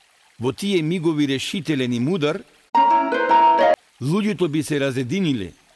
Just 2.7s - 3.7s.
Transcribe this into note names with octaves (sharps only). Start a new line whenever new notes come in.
C#4 A#5
E4
B4 C5
E4 A#5
C#5 D#5 F5